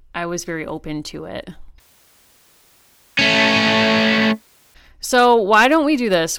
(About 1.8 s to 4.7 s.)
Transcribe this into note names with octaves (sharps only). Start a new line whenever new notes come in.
A3 C#4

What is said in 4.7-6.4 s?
So, why don't we do this?